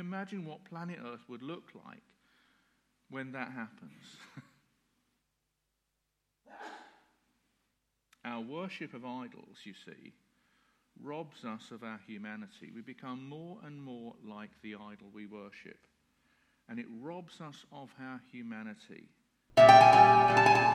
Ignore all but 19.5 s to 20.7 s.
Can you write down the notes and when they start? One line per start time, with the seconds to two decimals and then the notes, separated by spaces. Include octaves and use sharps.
19.57 A#2 G3 E5
19.69 G5
19.81 G#5
19.92 A#2 G3 G#5
20.28 A#2 G3
20.37 A5
20.46 G#5
20.55 A5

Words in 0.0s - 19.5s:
imagine what planet Earth would look like when that happens? Our worship of idols, you see, robs us of our humanity. We become more and more like the idol we worship. And it robs us of our humanity.